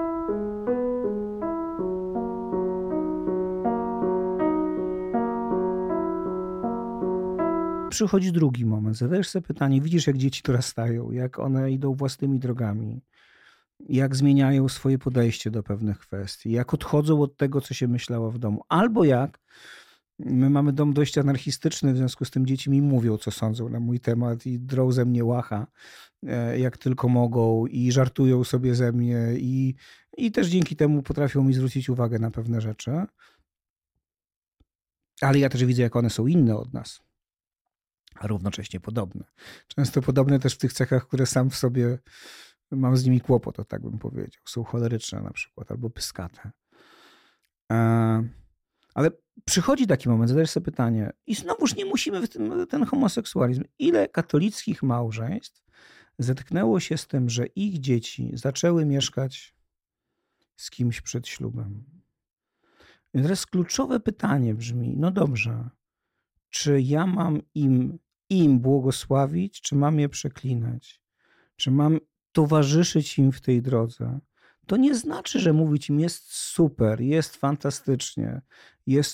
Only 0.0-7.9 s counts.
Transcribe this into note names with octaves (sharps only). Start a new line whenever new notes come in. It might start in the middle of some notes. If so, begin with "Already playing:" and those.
Already playing: E4
G#3
B3
G#3
E4
F#3
A#3
F#3
D#4
F#3
A#3
F#3
D#4
F#3
A#3
F#3
E4
F#3
A#3
F#3
E4